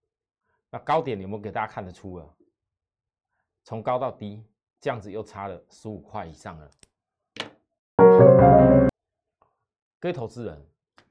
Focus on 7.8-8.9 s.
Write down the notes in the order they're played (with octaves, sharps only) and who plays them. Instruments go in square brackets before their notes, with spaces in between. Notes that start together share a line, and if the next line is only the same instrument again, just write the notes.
[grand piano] F#3 [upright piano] A#4
[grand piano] C3 [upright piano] C#5
[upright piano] C5
[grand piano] C#2 [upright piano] F5
[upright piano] D#5
[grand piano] C4
[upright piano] C#5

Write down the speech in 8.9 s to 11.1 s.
各位投资人。